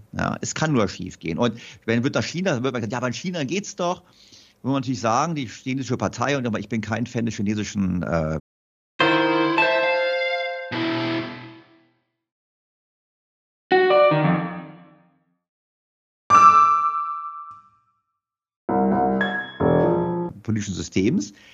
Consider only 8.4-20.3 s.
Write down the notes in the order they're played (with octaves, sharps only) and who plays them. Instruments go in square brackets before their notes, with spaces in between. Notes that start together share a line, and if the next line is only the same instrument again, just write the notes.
[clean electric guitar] D#3 F4 C5 [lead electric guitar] E4
[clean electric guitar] C5 A5 [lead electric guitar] E5
[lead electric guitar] F5
B2 E4
[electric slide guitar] F#4
D5
D#3
F2
[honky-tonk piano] D6 E6
[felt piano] C2
C2
G#6
E1
F3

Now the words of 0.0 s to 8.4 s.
Ja, es kann nur schief gehen. Und wenn wird nach China, dann wird man gesagt, ja, aber in China geht's doch. Muss man natürlich sagen, die chinesische Partei, und ich bin kein Fan des chinesischen äh,